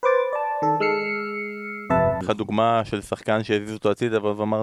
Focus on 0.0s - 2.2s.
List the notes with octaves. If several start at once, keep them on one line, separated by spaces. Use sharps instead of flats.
B4 C5 D6 A6
D5 A5
D#3 A4
G#3 E6 F6 C7 C#7
G1 F2 C3 B4 E5 A5